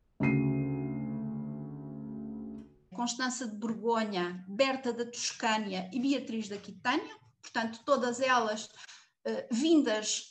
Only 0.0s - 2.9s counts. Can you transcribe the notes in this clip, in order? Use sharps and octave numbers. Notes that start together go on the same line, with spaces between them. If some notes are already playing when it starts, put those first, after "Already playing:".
D2 C#3 F#4 C7 D#7